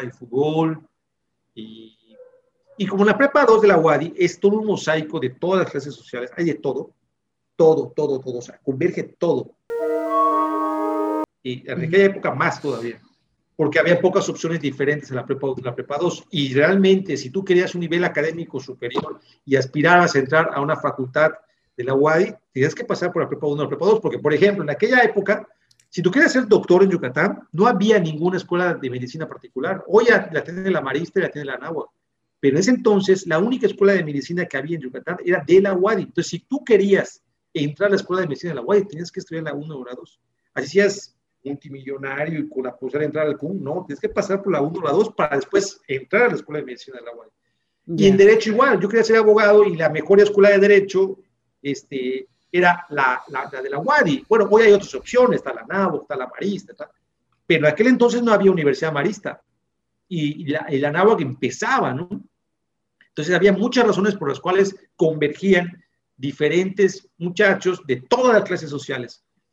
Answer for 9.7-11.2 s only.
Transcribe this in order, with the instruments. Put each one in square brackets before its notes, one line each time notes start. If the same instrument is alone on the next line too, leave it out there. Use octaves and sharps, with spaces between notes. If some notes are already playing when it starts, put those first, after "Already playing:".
Already playing: [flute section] A#4
[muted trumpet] D#4 [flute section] E5
[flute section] C#6
[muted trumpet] D#4 [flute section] G#4
[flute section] G#4
A4
C5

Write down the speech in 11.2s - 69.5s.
Y en aquella época más todavía, porque había pocas opciones diferentes en la prepa, la prepa 2. Y realmente, si tú querías un nivel académico superior y aspirabas a entrar a una facultad de la UADI, tenías que pasar por la prepa 1 o la prepa 2, porque, por ejemplo, en aquella época, si tú querías ser doctor en Yucatán, no había ninguna escuela de medicina particular. Hoy la tiene la Marista y la tiene la Anáhuac. Pero en ese entonces, la única escuela de medicina que había en Yucatán era de la UADI. Entonces, si tú querías entrar a la escuela de medicina de la UADI, tenías que estudiar la 1 o la 2. Así seas multimillonario y con la posibilidad de entrar al CUM, no, tienes que pasar por la 1 o la 2 para después entrar a la escuela de medicina de la UADI. Y en Derecho igual, yo quería ser abogado y la mejor escuela de Derecho este, era la, la, de la UADI. Bueno, hoy hay otras opciones, está la NABO, está la Marista, pero en aquel entonces no había universidad marista y, la, la NABO que empezaba, ¿no? Entonces había muchas razones por las cuales convergían diferentes muchachos de todas las clases sociales.